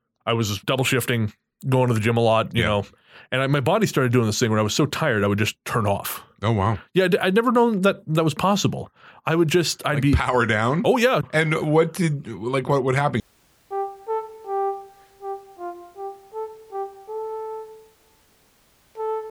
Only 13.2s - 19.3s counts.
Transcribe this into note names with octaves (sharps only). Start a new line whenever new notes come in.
G4
A4
G4
G4
F4
G4
A4
G4
A4
A4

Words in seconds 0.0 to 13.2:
I was double shifting, going to the gym a lot. You Yeah. know, and I, my body started doing this thing where I was so tired I would just turn off. Oh wow. Yeah, I'd, I'd never known that that was possible. I would just I'd Like be power down. oh yeah And what did like what would happen?